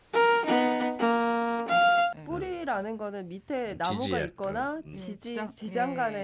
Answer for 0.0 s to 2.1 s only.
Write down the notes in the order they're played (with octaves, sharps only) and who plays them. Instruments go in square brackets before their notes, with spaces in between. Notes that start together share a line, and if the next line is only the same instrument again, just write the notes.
[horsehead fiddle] A#4
B3 D#4
A#3
F5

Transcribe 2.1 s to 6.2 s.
예. 뿌리라는 거는 밑에 나무가 지지에. 있거나 음. 지지 지장- 지장간에